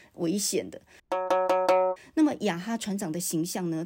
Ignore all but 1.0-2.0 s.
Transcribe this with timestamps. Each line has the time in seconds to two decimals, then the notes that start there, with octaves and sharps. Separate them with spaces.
1.12 F#3
1.30 F#3
1.49 F#3
1.69 F#3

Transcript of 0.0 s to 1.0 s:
危险的。